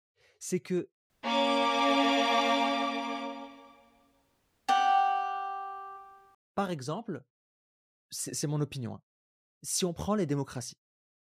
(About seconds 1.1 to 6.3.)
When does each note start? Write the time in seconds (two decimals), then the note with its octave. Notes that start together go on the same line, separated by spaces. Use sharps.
1.24 A#3 C#4 D6
4.68 G4 F#5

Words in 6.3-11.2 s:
par exemple, c'est mon opinion, hein, si on prend les démocraties,